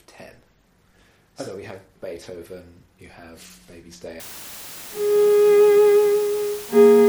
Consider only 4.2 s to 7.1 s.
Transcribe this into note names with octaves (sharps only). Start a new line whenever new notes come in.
G#4
A#3 G#4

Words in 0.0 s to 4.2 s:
of 10. So we have Beethoven, you have Baby's Day